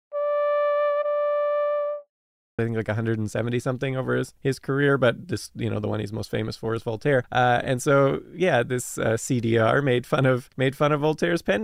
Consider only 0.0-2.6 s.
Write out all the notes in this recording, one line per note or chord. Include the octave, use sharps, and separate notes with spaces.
D5
D5